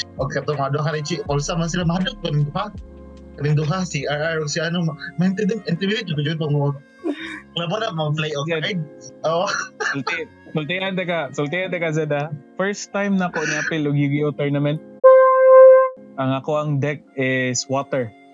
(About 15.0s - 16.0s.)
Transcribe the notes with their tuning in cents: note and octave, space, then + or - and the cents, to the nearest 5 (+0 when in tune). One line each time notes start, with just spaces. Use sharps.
C5 -5